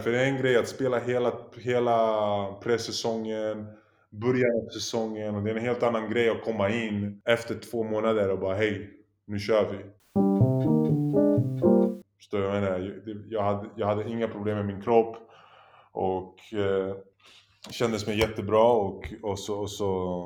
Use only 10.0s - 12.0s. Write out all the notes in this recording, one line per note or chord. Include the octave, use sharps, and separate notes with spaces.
G3 D4
C3
D#3 A#3
D3
G#3 D4
C3
G3 A#3 F4 C5